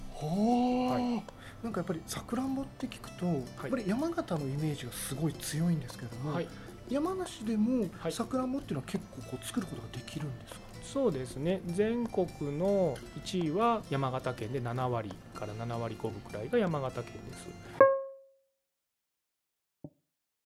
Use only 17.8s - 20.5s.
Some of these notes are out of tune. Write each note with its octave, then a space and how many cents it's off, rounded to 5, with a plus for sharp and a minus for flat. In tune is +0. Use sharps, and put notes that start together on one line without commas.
C#5 -40